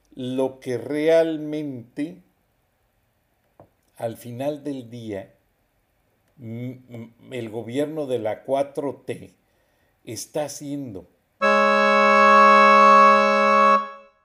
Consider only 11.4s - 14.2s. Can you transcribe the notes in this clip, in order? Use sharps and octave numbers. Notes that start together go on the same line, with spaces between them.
G#3 C#5 C#6 E6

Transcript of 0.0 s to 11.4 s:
lo que realmente al final del día el gobierno de la 4T está haciendo.